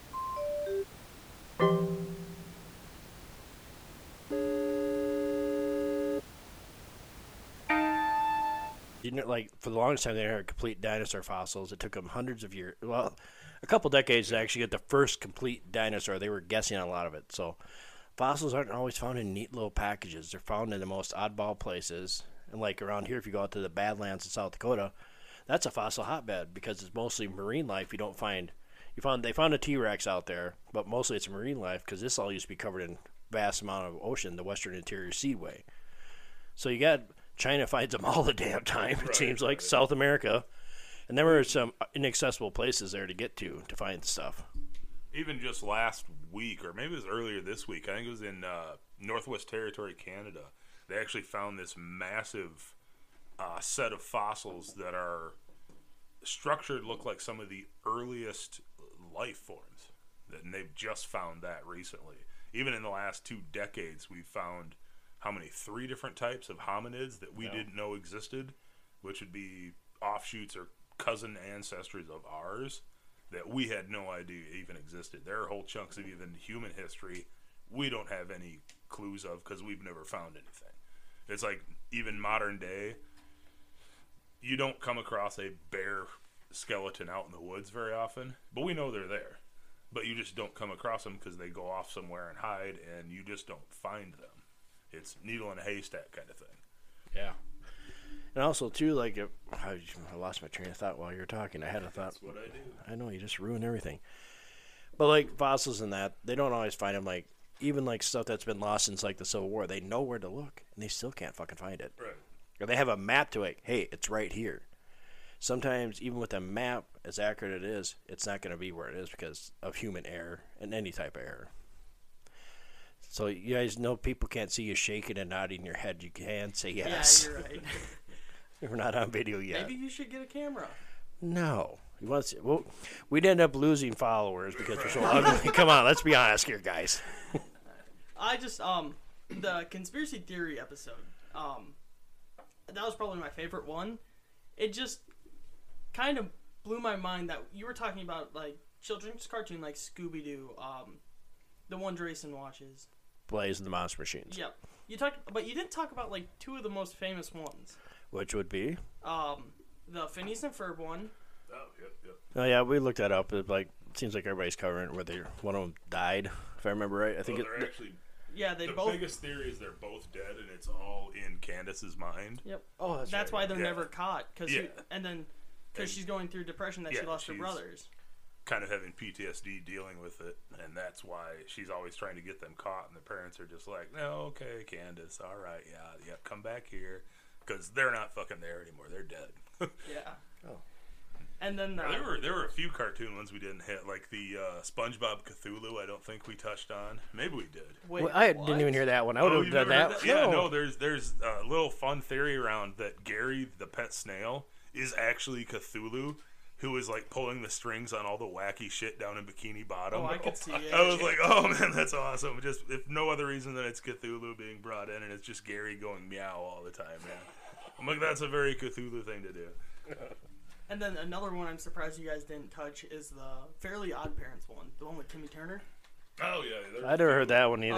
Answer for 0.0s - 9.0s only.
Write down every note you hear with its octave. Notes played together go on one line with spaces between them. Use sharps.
C6
D5
G4
E3 F3 G4 D#5 C6
D4 G#4 C#5
D#4 F5 A5 D7